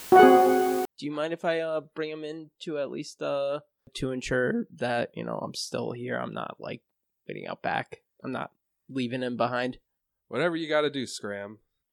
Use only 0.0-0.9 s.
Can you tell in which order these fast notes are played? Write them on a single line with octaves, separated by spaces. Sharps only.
F#4 F#5 G#4 C4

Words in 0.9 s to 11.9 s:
Do you mind if I uh, bring him in to at least uh, to ensure that, you know, I'm still here? I'm not like waiting out back. I'm not leaving him behind. Whatever you got to do, Scram.